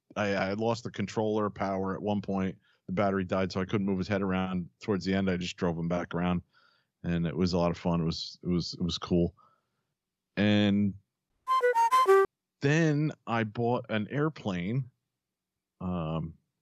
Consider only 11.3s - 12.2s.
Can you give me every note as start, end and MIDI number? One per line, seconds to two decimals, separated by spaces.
11.48 11.62 84
11.62 11.74 71
11.74 11.87 82
11.91 12.06 84
12.07 12.21 67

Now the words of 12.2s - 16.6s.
then I bought an airplane, um,